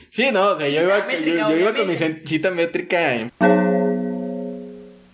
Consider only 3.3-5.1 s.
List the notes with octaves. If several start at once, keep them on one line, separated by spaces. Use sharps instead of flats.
F#3 B3 G#4 C5 C#5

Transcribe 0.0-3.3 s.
Sí, no, o sea, yo iba, yo, métrica, yo iba con mi cita métrica en